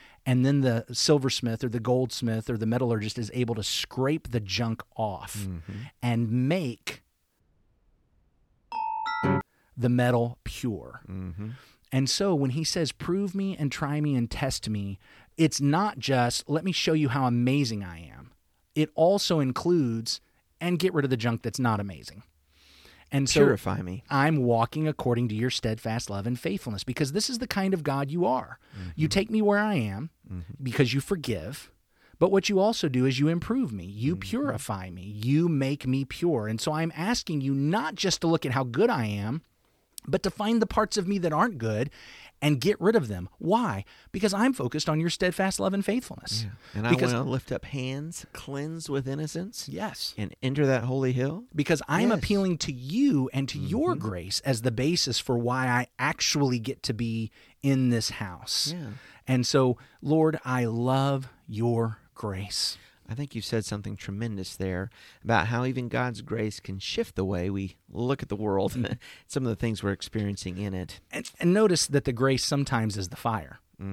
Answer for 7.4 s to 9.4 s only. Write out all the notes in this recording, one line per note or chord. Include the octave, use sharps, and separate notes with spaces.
A5 A#5
E6 F6 B6
G2 C#3 F#3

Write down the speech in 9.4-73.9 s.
the metal pure. Mm-hmm. And so when he says, prove me and try me and test me, it's not just, let me show you how amazing I am. It also includes, and get rid of the junk that's not amazing. And so Purify me. I'm walking according to your steadfast love and faithfulness because this is the kind of God you are. You mm-hmm. take me where I am mm-hmm. because you forgive. But what you also do is you improve me, you mm-hmm. purify me, you make me pure. And so I'm asking you not just to look at how good I am, but to find the parts of me that aren't good and get rid of them. Why? Because I'm focused on your steadfast love and faithfulness. And I because, want to lift up hands, cleanse with innocence, yes. and enter that holy hill. because I'm Yes. appealing to you and to mm-hmm. your grace as the basis for why I actually get to be in this house. Yeah. And so, Lord, I love your grace. I think you said something tremendous there about how even God's grace can shift the way we look at the world, some of the things we're experiencing in it. And, and notice that the grace sometimes is the fire.